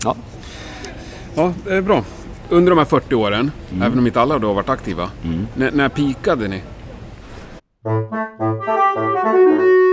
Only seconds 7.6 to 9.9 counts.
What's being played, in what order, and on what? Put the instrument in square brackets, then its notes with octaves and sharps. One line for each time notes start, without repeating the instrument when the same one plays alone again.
[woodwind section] A2
A3
A2
G4
A3
G4
A2 G4
F#4
A3
F#4
A2 D#4
F#4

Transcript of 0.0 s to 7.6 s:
Ja. Ja, det är bra under de här 40 åren, mm. även om inte alla då har varit aktiva, mm. när, när pikade ni?